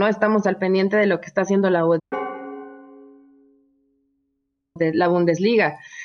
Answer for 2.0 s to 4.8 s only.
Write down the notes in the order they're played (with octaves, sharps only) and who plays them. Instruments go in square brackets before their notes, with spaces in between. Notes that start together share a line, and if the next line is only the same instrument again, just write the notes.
[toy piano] C#4 G#4 C5 F#5 C6